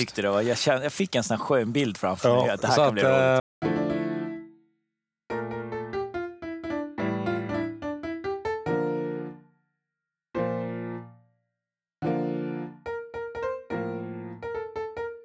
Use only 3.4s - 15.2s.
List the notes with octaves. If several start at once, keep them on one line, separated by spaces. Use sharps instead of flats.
D3 F3 A3 E4
D4
E4
A#2 A3 A#4
A#4
A4
G4
F4
E4
E4
D4
A2 E3 G3 E4
F4
D4
E4
D4
E4
G4
A4
D3 F3 A#3 A#4
A#2 F3 A#3 C5
D3 F3 A#3
A#4
A#4
A#4
C5
A2 F3 A#3 A#4
A#4
A4
A4
A#4